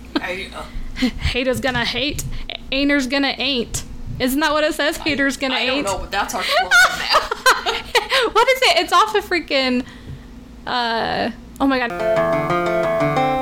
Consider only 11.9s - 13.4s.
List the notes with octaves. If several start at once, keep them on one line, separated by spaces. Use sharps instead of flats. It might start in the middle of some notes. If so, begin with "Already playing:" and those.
Already playing: F3
A3
E2
D3
F3
A3
E2
D3
C4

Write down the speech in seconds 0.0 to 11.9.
Uh, Haters gonna hate. Ainer's gonna ain't. Isn't that what it says? Haters gonna I don't ain't. know, but that's our slogan now. what is it? It's off of freaking. Uh, oh my god!